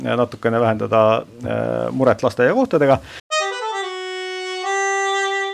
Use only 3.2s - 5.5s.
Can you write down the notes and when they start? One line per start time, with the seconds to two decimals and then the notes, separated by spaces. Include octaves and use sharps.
3.31 D#5
3.41 G4
3.51 B4
3.62 A4
3.72 G4
3.83 F#4
4.64 G4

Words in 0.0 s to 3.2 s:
natukene vähendada äh, muret lasteaiakohtadega,